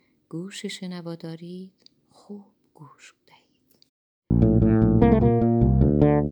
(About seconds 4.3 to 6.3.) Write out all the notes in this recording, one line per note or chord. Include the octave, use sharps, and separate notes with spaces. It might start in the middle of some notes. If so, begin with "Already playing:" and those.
Already playing: A#1
A2
A2
A#1
C2 A#3
A3
A#2 A#3
A#2
C2
D2
D3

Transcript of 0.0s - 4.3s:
گوش شنوا دارید خوب گوش دهید.